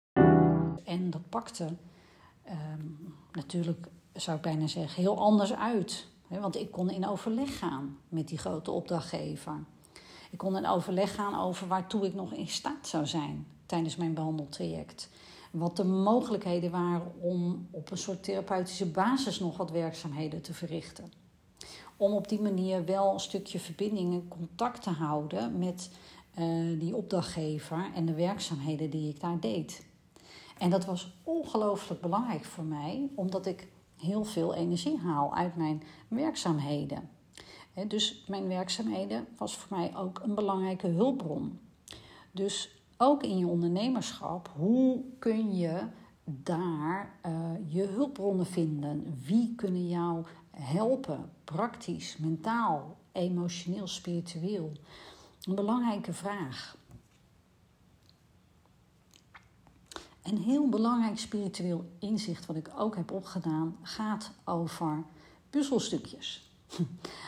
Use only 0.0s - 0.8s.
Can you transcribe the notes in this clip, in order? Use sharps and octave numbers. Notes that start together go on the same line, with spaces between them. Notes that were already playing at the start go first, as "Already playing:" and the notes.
E2 C#3 E3 G3 D4 F#4